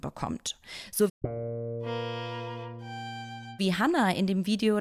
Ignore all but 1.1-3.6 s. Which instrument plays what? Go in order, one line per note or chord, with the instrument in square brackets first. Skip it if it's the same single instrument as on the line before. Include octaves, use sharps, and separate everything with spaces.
[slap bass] A#2
[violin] A#3 B4
G5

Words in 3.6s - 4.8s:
wie Hanna Hannah in dem Video